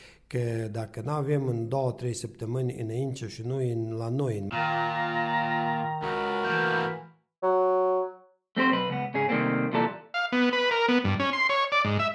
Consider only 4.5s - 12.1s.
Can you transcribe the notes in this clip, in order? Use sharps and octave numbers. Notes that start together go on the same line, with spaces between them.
A#2 D#3 F4 A#5
C#2 F#4 A#4 B5
A2 E3 A#3 G6
F#3
A3 C4 G4 C5
B1 B4
C#2 B3
G#2 C#3 C#4 G#4
C3 D#3 G3 A3 A#3 C4
C2 A#2 E3 G3 A4
F5
B3
B4
A#4
B3
G2
C#4
C6
C#5
D5
G#2
E5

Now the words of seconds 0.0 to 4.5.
că dacă nu avem în două, trei săptămâni înainte și noi în, la noi în